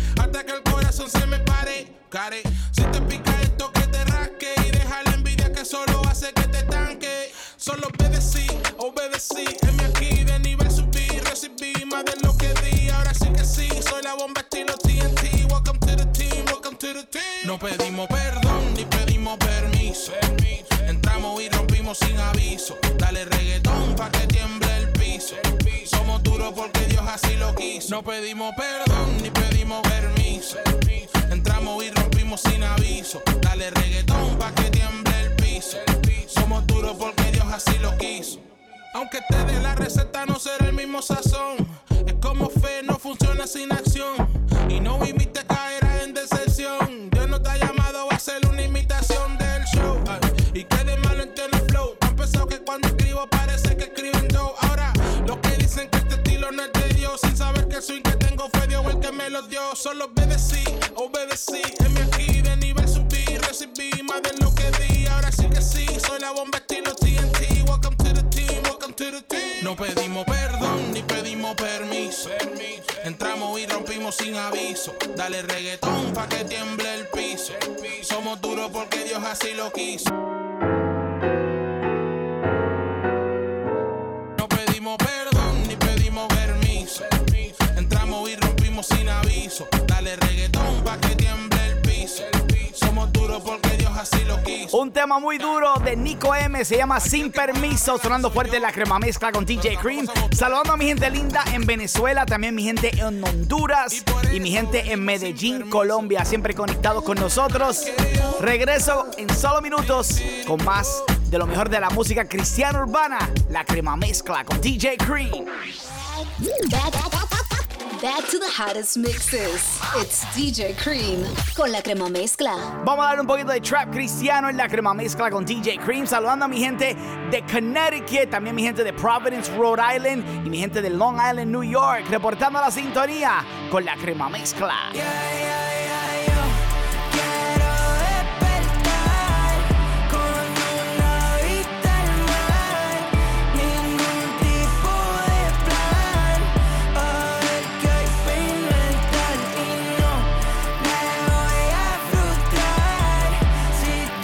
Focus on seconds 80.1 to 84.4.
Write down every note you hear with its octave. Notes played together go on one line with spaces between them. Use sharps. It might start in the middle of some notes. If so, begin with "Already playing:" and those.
Already playing: G3 D#4 F#4
F#2 E3 A3 C4 E4
E3 B3 F#4 C5
E3 B3 F#4 A4
F#2 D#3 A3 C4 F#4
G3 B3 F#4 B4
B2 A3 D#4 A4 C5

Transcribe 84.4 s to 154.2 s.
No pedimos perdón ni pedimos permiso. Entramos y rompimos sin aviso. Dale reggaetón pa' que tiemble el piso. Somos duros porque Dios así lo quiso. Un tema muy duro de Nico M se llama Sin Permiso, sonando fuerte la crema mezcla con DJ Cream. Saludando a mi gente linda en Venezuela, también mi gente en Honduras y mi gente en Medellín, Colombia, siempre conectados con nosotros. Regreso en solo minutos con más de lo mejor de la música cristiana urbana, la crema mezcla con DJ Cream. Back to the hottest mixes. It's DJ Cream con la crema mezcla. Vamos a darle un poquito de trap cristiano en la crema mezcla con DJ Cream. Saludando a mi gente de Connecticut, también mi gente de Providence, Rhode Island y mi gente de Long Island, New York. Reportando la sintonía con la crema mezcla.